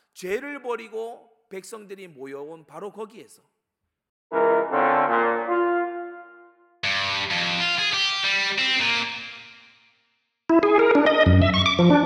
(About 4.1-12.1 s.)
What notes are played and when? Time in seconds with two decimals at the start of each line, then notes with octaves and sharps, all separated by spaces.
4.31 C#2 E3 A#4
4.71 D3 C4 C#4 F4 A4
5.07 A#2
5.48 F4
6.84 G2
7.30 F2
7.60 F4
7.78 G#4
7.93 G4
8.25 G3
8.58 C4
8.80 A#2
10.50 E4
10.63 G#4
10.79 A#4
10.95 D4
11.06 D#5
11.26 F#2
11.42 E5
11.54 C#6
11.66 D6
11.79 F3
11.90 D4